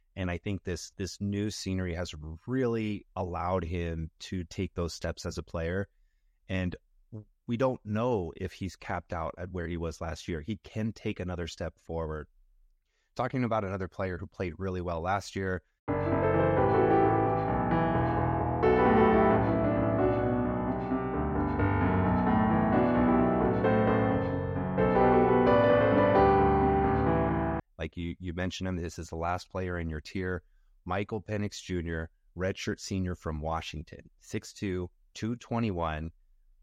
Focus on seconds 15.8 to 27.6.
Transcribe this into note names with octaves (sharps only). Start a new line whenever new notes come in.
F#1 D4
E4
F#1
A4 C5
E3
A4 C5
A1 G4 B4
F#4 A4
E3
E4 G4
A1
E4 G4
E3
B1
E3
E1
E1
E1
B1 F#4 A4
G4 B4
A2
F#4 A4
B1
E4 G4
A1
E4
A1
D4
A1
E4
B1 D4 F#4
B2
B1
C3
C3
D2
G1
G1
F#2
B1
A2
E3
B2 D4 F#4
B1
E4 G4
B1
A1 F#4 A4
A2 A4 C5
A1 A4 C5
F#1
F#1
F#2
B1 A4 C5
G4 B4
B2
F#4 A4
B2
G4 B4
A1 B4 D5
B4 D5
A1
A4 C5
G2
B4 D5
D2 G4 B4
D2
C3
A1
E3
E3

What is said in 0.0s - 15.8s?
And I think this this new scenery has really allowed him to take those steps as a player. And we don't know if he's capped out at where he was last year. He can take another step forward. Talking about another player who played really well last year,